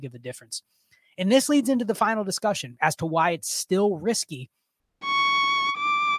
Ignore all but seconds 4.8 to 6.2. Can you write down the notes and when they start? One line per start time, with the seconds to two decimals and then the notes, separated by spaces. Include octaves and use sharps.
5.05 C#6
5.78 D6